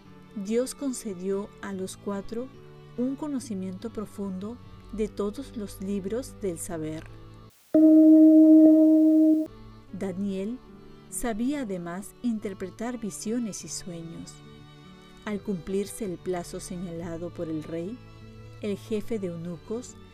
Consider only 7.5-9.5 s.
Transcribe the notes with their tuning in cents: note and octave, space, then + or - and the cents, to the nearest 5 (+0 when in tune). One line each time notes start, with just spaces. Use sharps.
D#4 +15
D#4 +15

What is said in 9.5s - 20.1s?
Daniel Sabía además interpretar visiones y sueños. Al cumplirse el plazo señalado por el rey, el jefe de eunucos